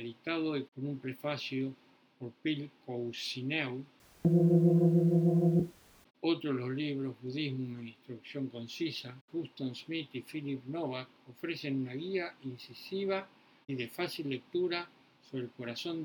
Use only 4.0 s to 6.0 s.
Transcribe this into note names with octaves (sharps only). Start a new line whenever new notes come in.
E3 F3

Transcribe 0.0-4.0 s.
editado con un prefacio por Phil Cousineau.